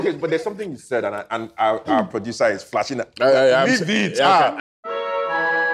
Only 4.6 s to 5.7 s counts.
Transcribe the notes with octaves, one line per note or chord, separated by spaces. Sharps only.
A#4 C#5 E5
E3 G#5 B5